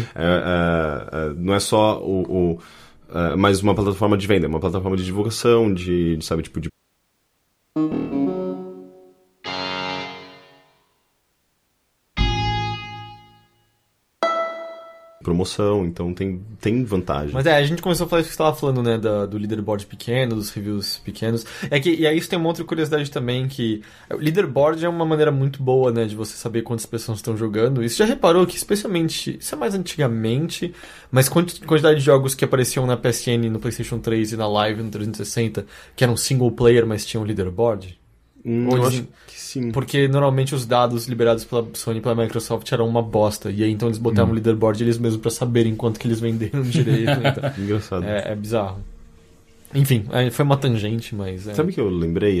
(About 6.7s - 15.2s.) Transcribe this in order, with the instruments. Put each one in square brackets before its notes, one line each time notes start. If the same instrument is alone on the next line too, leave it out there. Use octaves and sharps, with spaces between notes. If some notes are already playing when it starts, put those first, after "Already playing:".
[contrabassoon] D#3
D#1
C#3
F#3
[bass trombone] F#2 [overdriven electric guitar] G#4 F5
[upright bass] A1 F4 [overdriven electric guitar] G#4
[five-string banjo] E5